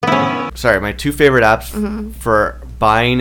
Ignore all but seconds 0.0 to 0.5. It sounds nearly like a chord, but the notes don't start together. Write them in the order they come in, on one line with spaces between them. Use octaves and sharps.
B3 E4 C#4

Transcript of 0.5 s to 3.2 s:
sorry, my two favorite apps Mm-hmm. for buying